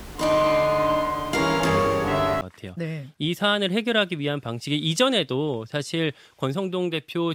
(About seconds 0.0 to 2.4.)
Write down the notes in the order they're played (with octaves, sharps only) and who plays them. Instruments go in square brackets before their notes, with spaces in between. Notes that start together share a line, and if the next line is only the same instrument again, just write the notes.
[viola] D3 C6 [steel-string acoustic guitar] D4 D#4 B4
[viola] E3 C#4 [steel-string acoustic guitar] A#4 F5
[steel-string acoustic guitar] G2 A#2 C#3 [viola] C#5
[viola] D3 E5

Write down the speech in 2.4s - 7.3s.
같아요. 네. 이 사안을 해결하기 위한 방식이 이전에도 사실 권성동 대표